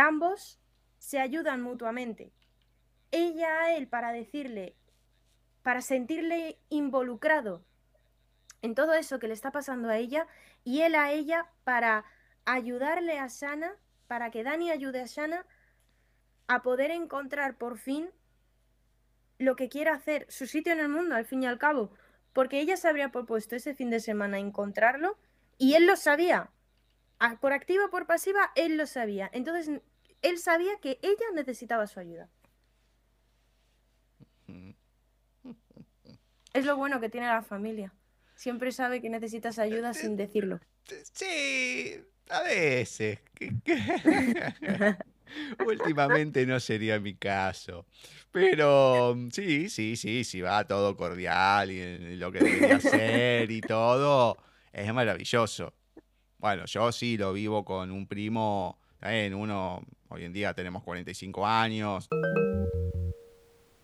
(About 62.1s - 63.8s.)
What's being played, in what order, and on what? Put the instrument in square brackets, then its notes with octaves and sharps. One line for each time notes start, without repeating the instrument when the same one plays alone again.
[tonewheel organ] E3 [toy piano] A#4
[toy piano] C#5
[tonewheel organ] G3 [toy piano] A#4
[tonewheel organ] F2
F2
F2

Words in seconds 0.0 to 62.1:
ambos se ayudan mutuamente. Ella a él para decirle, para sentirle involucrado en todo eso que le está pasando a ella y él a ella para ayudarle a Shana, para que Dani ayude a Shana a poder encontrar por fin lo que quiere hacer, su sitio en el mundo, al fin y al cabo, porque ella se habría propuesto ese fin de semana encontrarlo y él lo sabía. Por activa o por pasiva, él lo sabía. Entonces, él sabía que ella necesitaba su ayuda. Es lo bueno que tiene la familia siempre sabe que necesitas ayuda sin decirlo. Sí, a veces. Últimamente no sería mi caso. Pero sí, sí, sí, sí, va todo cordial y lo que debería ser y todo, es maravilloso. Bueno, yo sí lo vivo con un primo, en uno, hoy en día tenemos 45 años,